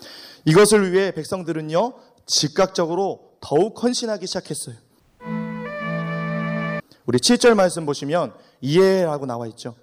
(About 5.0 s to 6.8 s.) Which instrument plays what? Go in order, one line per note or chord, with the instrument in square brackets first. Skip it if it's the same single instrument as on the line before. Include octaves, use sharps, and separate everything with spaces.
[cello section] E3 A3 [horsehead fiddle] B4
[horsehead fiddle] D5
[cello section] E3 A3
[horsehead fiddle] D5